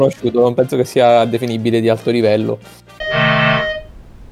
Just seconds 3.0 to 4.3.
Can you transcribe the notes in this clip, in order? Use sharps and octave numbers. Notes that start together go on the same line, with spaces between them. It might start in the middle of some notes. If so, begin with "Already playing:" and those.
Already playing: D#5
C3 D#3 A3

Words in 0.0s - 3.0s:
conosciuto, non penso che sia definibile di alto livello.